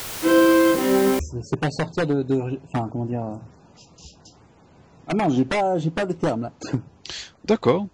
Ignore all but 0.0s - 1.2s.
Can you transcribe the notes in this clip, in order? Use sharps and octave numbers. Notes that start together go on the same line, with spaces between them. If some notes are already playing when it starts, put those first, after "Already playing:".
E4 C5
G3 C4